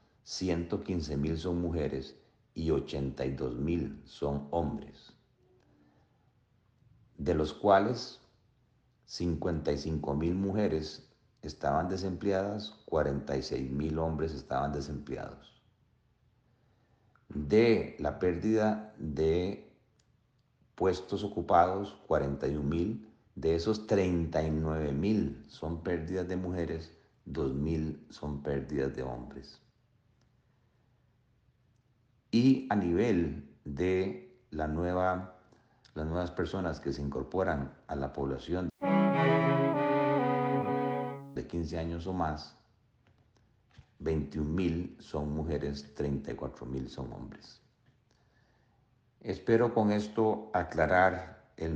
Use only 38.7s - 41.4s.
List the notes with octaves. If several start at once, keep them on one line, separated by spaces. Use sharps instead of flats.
E3 G3 C#4
C#3 E3
E4
C#3
C#3 D4
B3
C#3 B3